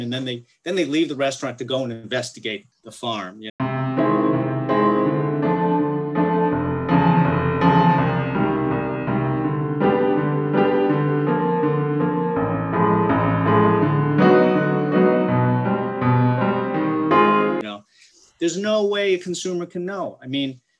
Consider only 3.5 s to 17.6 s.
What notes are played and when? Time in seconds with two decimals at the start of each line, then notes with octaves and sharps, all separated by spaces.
3.60 C3
3.97 D#3 G#3 C4 E4
4.33 C3
4.69 D#3 G#3 C4 E4
5.06 D3
5.42 F3 A3 D4
5.79 D3
6.15 F3 A3 D4
6.52 F1
6.89 E2 C#3 F3
7.25 F1
7.61 E2 C#3 F3
7.98 C2
8.35 C3 D#3 G3
8.71 C2
9.07 C3 D#3 G3
9.44 D3
9.80 G3 B3 D4 G4
10.17 D3
10.53 G3 B3 D4 G4
10.89 D3
11.26 F3 A#3
11.63 D3
12.00 F3 A#3
12.36 A1
12.73 A2 F3 G#3
13.09 A1
13.46 A2 F3 G#3
13.82 D3
14.18 F#3 B3 D#4 F#4
14.55 D3
14.92 F#3 B3 D#4 F#4
15.28 B2
15.65 G3 C4
16.01 B2
16.38 G3 C4
16.74 D#3
17.11 G#3 C4 F4 G#4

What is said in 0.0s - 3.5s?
And then they then they leave the restaurant to go and investigate the farm you